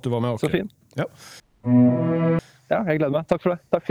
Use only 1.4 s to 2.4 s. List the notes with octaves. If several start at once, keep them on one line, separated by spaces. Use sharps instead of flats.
B2
E3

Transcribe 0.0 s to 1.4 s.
du var med. Okay. Så fint. Ja.